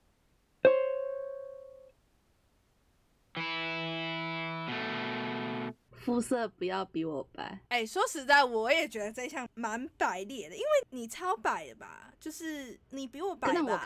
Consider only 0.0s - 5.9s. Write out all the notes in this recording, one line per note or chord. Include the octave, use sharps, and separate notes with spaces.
C5 C#5
E3 E4
B2 A3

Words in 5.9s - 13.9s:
肤色不要比我白。哎、说实在，我也觉得这一项蛮白列的，因为你超白的吧？就是你比我白吧？